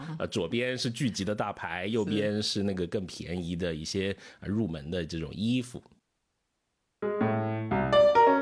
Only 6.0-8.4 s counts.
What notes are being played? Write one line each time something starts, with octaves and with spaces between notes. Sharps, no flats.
G#3
A2
C2
D5
A#4
C#4